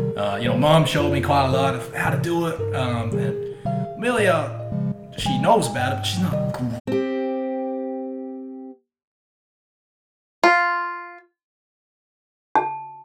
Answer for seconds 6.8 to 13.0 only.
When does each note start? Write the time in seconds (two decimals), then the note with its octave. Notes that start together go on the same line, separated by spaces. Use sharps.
6.87 C4 G4
10.44 F4
12.55 A5